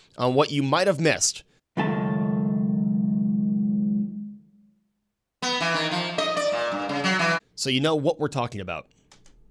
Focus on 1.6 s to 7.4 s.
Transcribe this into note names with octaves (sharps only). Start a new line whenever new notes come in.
C#2 F#2 D#3 A3 A5
B3
E3
D#3
F3
D#5
D5
A#2
G2
C#3
F#3
E3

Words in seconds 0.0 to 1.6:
on what you might have missed